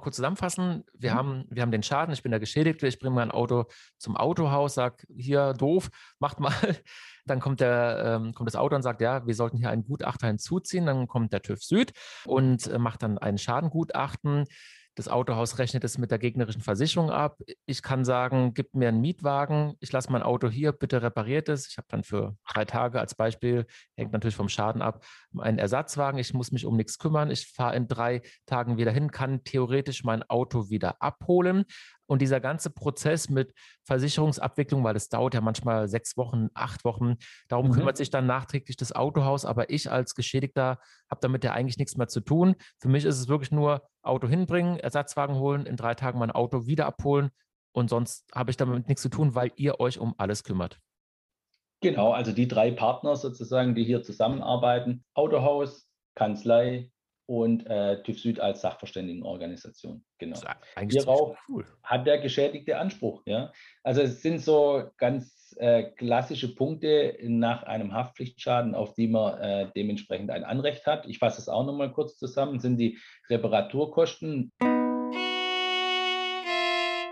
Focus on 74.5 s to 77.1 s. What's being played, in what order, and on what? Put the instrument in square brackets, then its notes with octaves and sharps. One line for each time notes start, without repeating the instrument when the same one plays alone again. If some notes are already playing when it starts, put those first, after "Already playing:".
[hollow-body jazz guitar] B3 D#4
[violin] F#4
F4 E5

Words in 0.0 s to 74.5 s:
kurz zusammenfassen. Wir, mhm. haben, wir haben den Schaden, ich bin der Geschädigte, ich bringe mein Auto zum Autohaus, sage, hier doof, macht mal. Dann kommt, der, ähm, kommt das Auto und sagt, ja, wir sollten hier einen Gutachter hinzuziehen. Dann kommt der TÜV Süd und äh, macht dann ein Schadengutachten. Das Autohaus rechnet es mit der gegnerischen Versicherung ab. Ich kann sagen, gib mir einen Mietwagen, ich lasse mein Auto hier, bitte repariert es. Ich habe dann für drei Tage als Beispiel, hängt natürlich vom Schaden ab, einen Ersatzwagen. Ich muss mich um nichts kümmern. Ich fahre in drei Tagen wieder hin, kann theoretisch mein Auto wieder abholen. Und dieser ganze Prozess mit Versicherungsabwicklung, weil es dauert ja manchmal sechs Wochen, acht Wochen, darum mhm. kümmert sich dann nachträglich das Autohaus. Aber ich als Geschädigter habe damit ja eigentlich nichts mehr zu tun. Für mich ist es wirklich nur Auto hinbringen, Ersatzwagen holen, in drei Tagen mein Auto wieder abholen. Und sonst habe ich damit nichts zu tun, weil ihr euch um alles kümmert. Genau, also die drei Partner sozusagen, die hier zusammenarbeiten, Autohaus, Kanzlei und äh, TÜV Süd als Sachverständigenorganisation. Genau. Hierauf cool. hat der Geschädigte Anspruch. Ja? Also es sind so ganz äh, klassische Punkte nach einem Haftpflichtschaden, auf die man äh, dementsprechend ein Anrecht hat. Ich fasse es auch nochmal kurz zusammen. Sind die Reparaturkosten